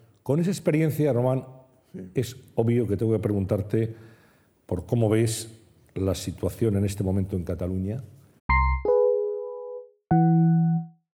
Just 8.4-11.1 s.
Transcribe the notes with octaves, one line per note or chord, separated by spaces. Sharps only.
C2 A#5 C6 C7
G#4 B4
E3 F#5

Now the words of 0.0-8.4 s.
Con esa experiencia, Román, es obvio que tengo que preguntarte por cómo ves la situación en este momento en Cataluña